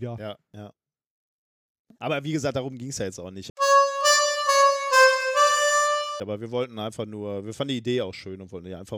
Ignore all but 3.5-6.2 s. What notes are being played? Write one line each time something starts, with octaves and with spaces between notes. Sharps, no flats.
C#5
D5
C#5
C5
D5